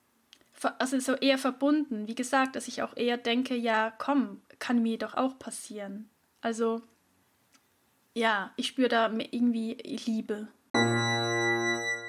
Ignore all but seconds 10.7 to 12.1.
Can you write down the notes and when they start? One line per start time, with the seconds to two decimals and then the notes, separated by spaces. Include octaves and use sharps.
10.74 A#2 B6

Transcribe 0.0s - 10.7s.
also so eher verbunden. Wie gesagt, dass ich auch eher denke, ja, komm, kann mir doch auch passieren. Also ja, ich spüre da irgendwie Liebe,